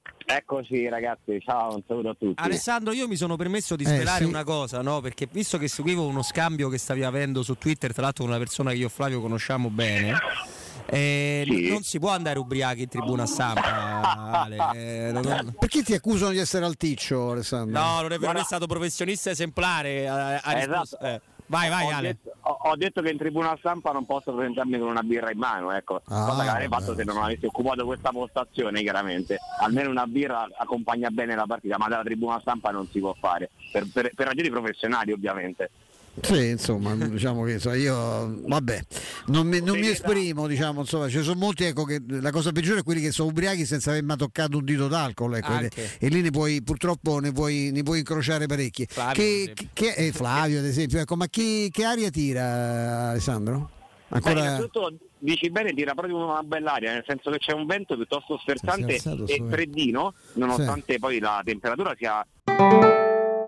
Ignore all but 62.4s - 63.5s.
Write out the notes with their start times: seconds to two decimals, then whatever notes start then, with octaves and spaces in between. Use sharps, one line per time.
62.48 G4
62.59 G3
62.71 A3
62.82 A4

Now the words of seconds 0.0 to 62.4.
Eccoci ragazzi, ciao, un saluto a tutti. Alessandro, io mi sono permesso di Eh, svelare sì. una cosa, no? Perché visto che seguivo uno scambio che stavi avendo su Twitter, tra l'altro con una persona che io e Flavio conosciamo bene. eh, Sì. Non si può andare ubriachi in tribuna stampa, Ale. eh, non- non- Perché ti accusano di essere alticcio, Alessandro? No, non è vero, lui è stato professionista esemplare. Ha, ha risposto- Esatto. eh. Vai, vai, ho Ale. Detto, ho, ho detto che in tribuna stampa non posso presentarmi con una birra in mano, ecco. Ah, cosa che avrei vabbè. fatto se non avessi occupato questa postazione, chiaramente. Almeno una birra accompagna bene la partita, ma dalla tribuna stampa non si può fare. Per, per- per ragioni professionali, ovviamente. Sì, insomma, diciamo che insomma, io vabbè, non mi, non mi esprimo, diciamo, insomma, ci sono molti, ecco, che la cosa peggiore è quelli che sono ubriachi senza aver mai toccato un dito d'alcol, ecco, e, e lì ne puoi, purtroppo ne puoi, ne puoi incrociare parecchi. Flavio, che, che- eh, Flavio, ad esempio, ecco, ma che, che aria tira Alessandro? Beh, Ancora... innanzitutto dici bene, tira proprio una bella aria, nel senso che c'è un vento piuttosto sferzante e sto- freddino, nonostante poi la temperatura sia